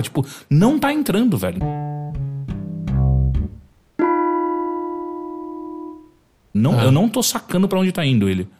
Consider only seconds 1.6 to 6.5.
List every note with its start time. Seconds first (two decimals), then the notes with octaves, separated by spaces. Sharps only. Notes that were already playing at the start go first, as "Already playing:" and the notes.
1.61 D3
2.15 C#3
2.48 G2 E3
2.87 C2
3.34 D2 G2
3.99 D#4 F4 B5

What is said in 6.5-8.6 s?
Não, Eu não tô sacando pra onde tá indo ele.